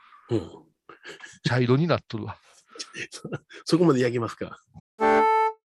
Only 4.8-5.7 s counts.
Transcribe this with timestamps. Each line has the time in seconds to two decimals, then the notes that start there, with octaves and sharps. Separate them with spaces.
5.00 A3 D4 G4 A4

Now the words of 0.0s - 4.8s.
うん。茶色になっとるわ。そこまで焼きますか？